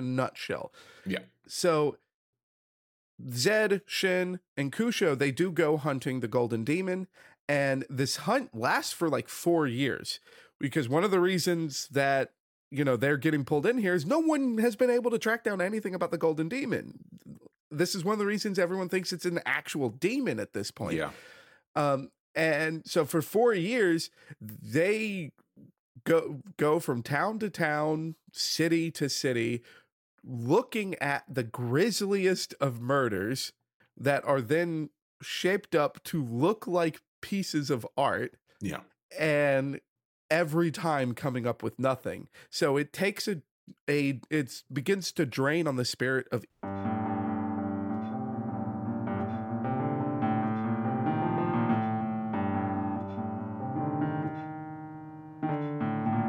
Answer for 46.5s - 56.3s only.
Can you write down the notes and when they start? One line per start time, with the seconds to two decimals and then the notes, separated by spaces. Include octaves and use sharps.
46.63 G2
46.85 A2
47.06 G2
47.26 A2
47.58 G2
47.89 A2
48.11 C3
48.33 A#2
48.48 G2
48.53 A2
48.85 A#2
49.07 G2
49.16 A2
49.33 A2
49.49 A#2
49.64 C3
49.80 D3
50.01 D3
50.22 A2
50.43 A2
50.64 A#2
50.85 C3
51.06 D#3
51.22 F3
51.38 F3
51.53 A#2
51.69 A2
52.01 A2
52.33 G2
52.54 A2
52.75 A2
52.96 G2
53.17 A2
53.38 A2
53.60 C3
53.76 D#3
53.80 D3
54.01 D#3
54.23 D#3
55.43 D#3
55.49 D3
55.81 A2
56.06 A2
56.13 A#2